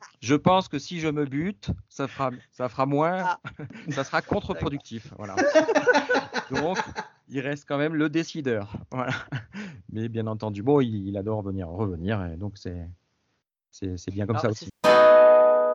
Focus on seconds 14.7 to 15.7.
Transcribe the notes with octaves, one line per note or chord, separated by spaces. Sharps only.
B3 D#4 F#4 G#4 A4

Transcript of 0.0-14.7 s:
je pense que si je me bute, ça fera, ça fera moins, ça sera contre-productif. Voilà. Donc, il reste quand même le décideur. Voilà. Mais bien entendu, bon, il, il adore venir revenir, et donc c'est, c'est, bien comme Alors, ça c'est aussi.